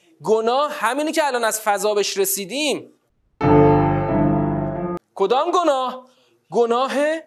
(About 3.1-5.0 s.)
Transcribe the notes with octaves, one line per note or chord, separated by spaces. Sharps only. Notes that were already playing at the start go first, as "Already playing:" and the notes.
G1 G2 F3 A4
G1 G2 F3 E4 E5
F3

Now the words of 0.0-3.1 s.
گناه همینی که الان از فضا بهش رسیدیم.